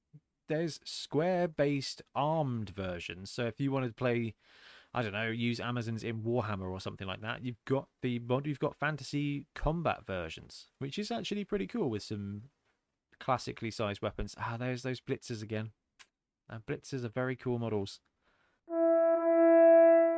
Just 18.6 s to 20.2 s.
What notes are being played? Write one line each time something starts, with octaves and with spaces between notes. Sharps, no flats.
E4
E4